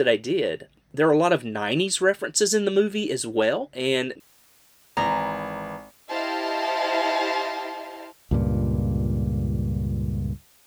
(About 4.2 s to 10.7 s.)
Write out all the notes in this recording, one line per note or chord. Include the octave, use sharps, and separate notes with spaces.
G#1 E3 A#5
E4 G4 C5 D#5 F5 A5
C#2 G2 A#2